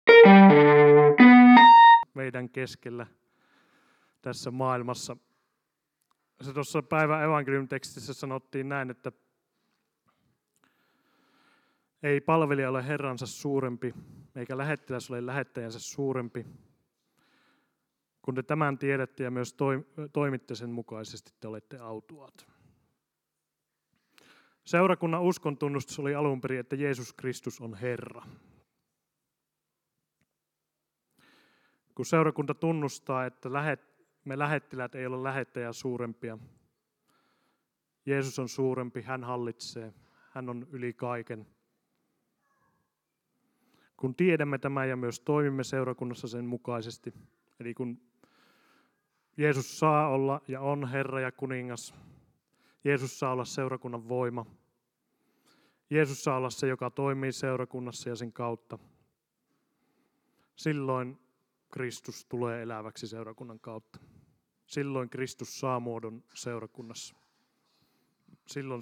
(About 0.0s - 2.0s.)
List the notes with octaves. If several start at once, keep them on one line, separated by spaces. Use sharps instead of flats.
A#4
G3
D3
B3
A#5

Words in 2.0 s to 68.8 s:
meidän keskellä tässä maailmassa? se tuossa päivän evankeliumitekstissä sanottiin näin, että ei palvelija ole herransa suurempi, eikä lähettiläs ole lähettäjänsä suurempi. Kun te tämän tiedätte ja myös toimitte sen mukaisesti, te olette autuaat. Seurakunnan uskon tunnustus oli alun perin, että Jeesus Kristus on Herra. Kun seurakunta tunnustaa, että me lähettilät ei ole lähettäjä suurempia. Jeesus on suurempi, hän hallitsee, hän on yli kaiken. Kun tiedämme tämän ja myös toimimme seurakunnassa sen mukaisesti, eli kun Jeesus saa olla ja on Herra ja kuningas, Jeesus saa olla seurakunnan voima, Jeesus saa olla se, joka toimii seurakunnassa ja sen kautta. Silloin Kristus tulee eläväksi seurakunnan kautta. Silloin Kristus saa muodon seurakunnassa. Silloin